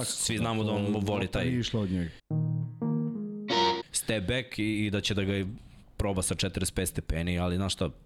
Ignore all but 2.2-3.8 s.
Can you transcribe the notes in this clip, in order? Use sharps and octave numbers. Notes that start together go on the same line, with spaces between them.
A#2 D#3
D#3 F3 A#3
G#3
C#4 F4 A#4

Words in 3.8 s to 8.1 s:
step back i, i da će da ga proba sa 45 stepeni, ali znaš šta,